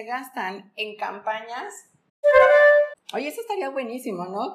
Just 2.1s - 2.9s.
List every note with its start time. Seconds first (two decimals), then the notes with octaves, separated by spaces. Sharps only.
2.24 D5
2.32 C5
2.40 F#5
2.48 D5